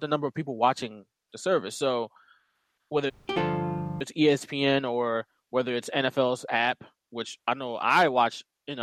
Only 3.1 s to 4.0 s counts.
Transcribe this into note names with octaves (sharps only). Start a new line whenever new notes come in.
G4
G2 D3 F3 F4 A4